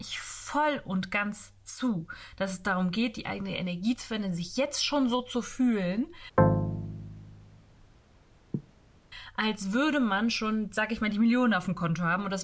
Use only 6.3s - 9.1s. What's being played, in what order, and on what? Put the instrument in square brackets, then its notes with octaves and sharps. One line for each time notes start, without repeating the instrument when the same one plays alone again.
[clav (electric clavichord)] G#1 F3 A4 C5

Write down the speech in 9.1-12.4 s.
als würde man schon, sag ich mal, die Millionen auf dem Konto haben oder das